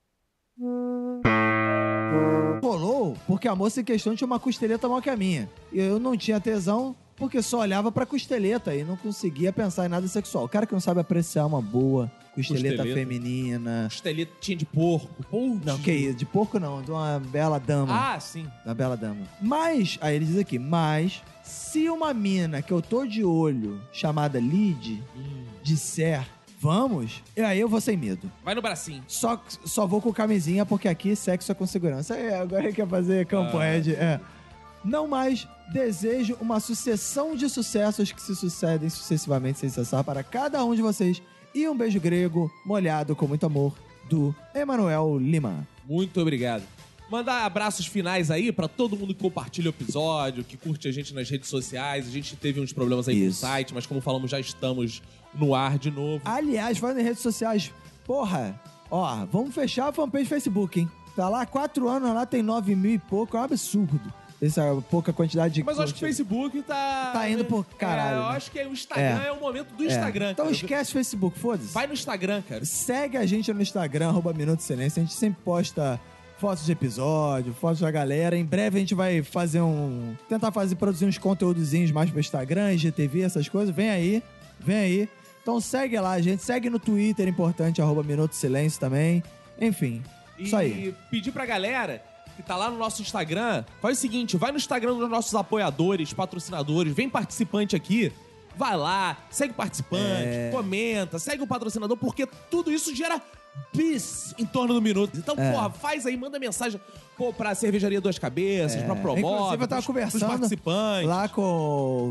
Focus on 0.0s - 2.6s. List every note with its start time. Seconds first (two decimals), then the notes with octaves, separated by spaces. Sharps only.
0.58 B3
1.25 A2 A3
1.66 D#5
2.10 D#3